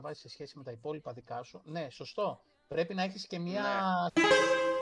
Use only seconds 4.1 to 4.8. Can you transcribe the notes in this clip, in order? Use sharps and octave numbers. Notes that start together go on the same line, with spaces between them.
E4
G#4
C5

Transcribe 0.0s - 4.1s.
βάζεις σε σχέση με τα υπόλοιπα δικά σου. Ναι, σωστό. Πρέπει να έχεις και μια Ναι.